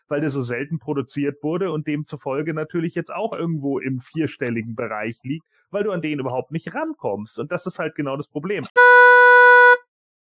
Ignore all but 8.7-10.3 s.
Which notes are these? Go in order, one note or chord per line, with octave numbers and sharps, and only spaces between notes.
B4